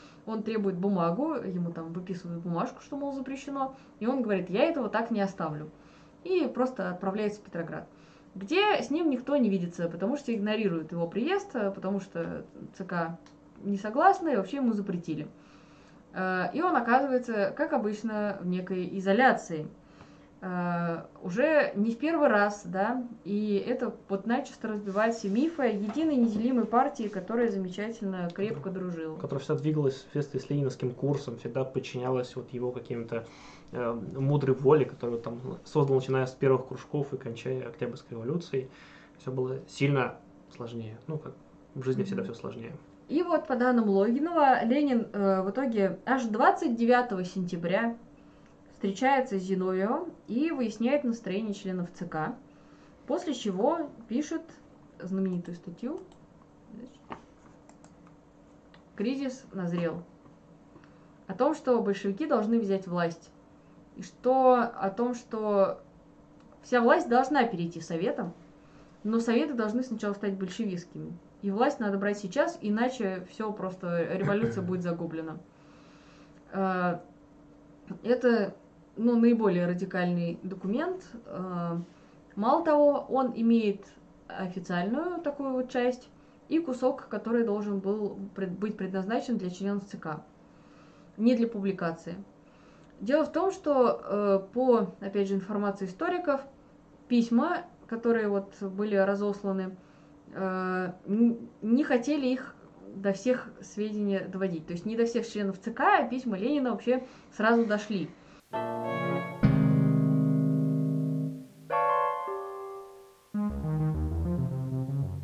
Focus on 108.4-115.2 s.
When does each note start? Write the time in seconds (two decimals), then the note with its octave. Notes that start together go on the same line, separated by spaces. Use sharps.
108.53 A#2 A3 D4 E5
108.86 C#3 F3 C#4 C#5
109.43 C3 D#3 G3 G#3
111.70 B4 C#5 D5 F5 A5 C#6
111.90 C6
112.28 G4
113.34 G#3
113.50 C#2
113.64 D#3
113.80 D#3
113.94 D#2
114.11 E2
114.25 F3
114.38 C3
114.51 C3
114.72 C3
114.88 C#3
115.03 F#2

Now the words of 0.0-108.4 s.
Он требует бумагу, ему там выписывают бумажку, что, мол, запрещено, и он говорит, я этого так не оставлю. И просто отправляется в Петроград. Где с ним никто не видится, потому что игнорируют его приезд, э, потому что ЦК не согласны, и вообще ему запретили. Э, И он оказывается, как обычно, в некой изоляции. Э, Уже не в первый раз, да, и это вот начисто разбивает все мифы о единой неделимой партии, которая замечательно крепко дружила. Которая всегда двигалась в соответствии с ленинским курсом, всегда подчинялась вот его каким-то э, мудрой воле, которую там создал, начиная с первых кружков и кончая Октябрьской революцией. Все было сильно сложнее. Ну, как в жизни всегда все сложнее. И вот по данным Логинова, Ленин э, в итоге аж 29 сентября встречается с Зиновьевым и выясняет настроение членов ЦК, после чего пишет знаменитую статью. «Кризис назрел» о том, что большевики должны взять власть, и что о том, что вся власть должна перейти советам, но советы должны сначала стать большевистскими. И власть надо брать сейчас, иначе все просто революция будет загублена. Э, Это ну, наиболее радикальный документ. Э, Мало того, он имеет официальную такую вот часть и кусок, который должен был быть предназначен для членов ЦК, не для публикации. Дело в том, что э, по, опять же, информации историков, письма, которые вот были разосланы, не хотели их до всех сведений доводить. То есть не до всех членов ЦК, а письма Ленина вообще сразу дошли.